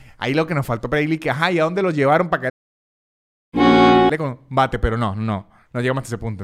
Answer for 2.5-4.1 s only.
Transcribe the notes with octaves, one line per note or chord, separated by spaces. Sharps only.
A#1 C#4 F#4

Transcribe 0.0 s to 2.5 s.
Ahí lo que nos faltó para que, ajá, ¿y a dónde lo llevaron para que